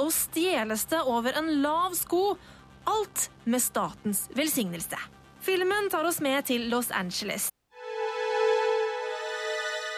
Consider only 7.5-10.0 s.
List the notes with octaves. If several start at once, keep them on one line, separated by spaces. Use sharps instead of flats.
A4 B4 G#5 A5
D#5 F#6 A6 B6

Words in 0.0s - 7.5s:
og stjeles det over en lav sko. Alt med statens velsignelse. Filmen tar oss med til Los Angeles,